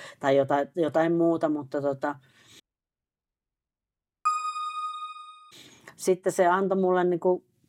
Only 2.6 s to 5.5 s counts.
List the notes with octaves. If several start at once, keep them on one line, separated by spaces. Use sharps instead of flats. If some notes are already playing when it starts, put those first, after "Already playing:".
D#6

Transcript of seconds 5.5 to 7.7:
sitten se antoi mulle, niin kuin,